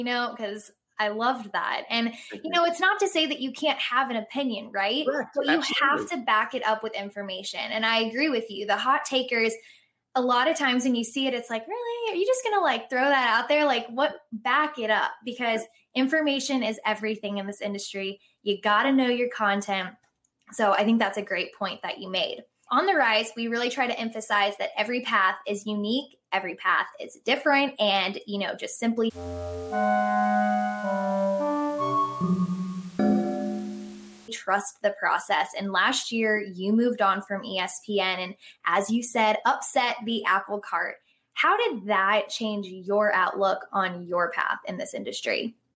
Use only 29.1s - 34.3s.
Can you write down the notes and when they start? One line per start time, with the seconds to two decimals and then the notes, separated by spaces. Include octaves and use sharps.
29.12 F2
29.71 G#3 F#5
30.83 G3
31.40 D4
31.79 C3 C#6
32.21 F3 F#3
32.99 G#3 C4 F4 D5 F#5